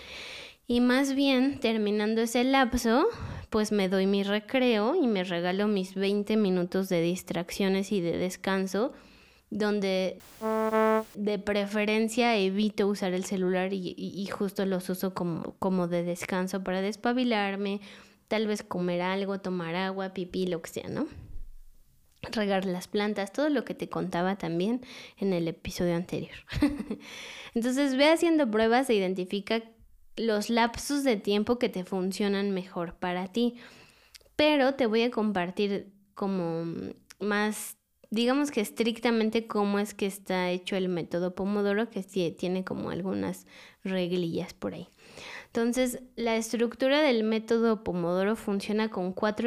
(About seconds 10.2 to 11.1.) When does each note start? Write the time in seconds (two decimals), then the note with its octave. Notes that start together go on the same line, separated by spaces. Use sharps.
10.42 A3
10.72 A3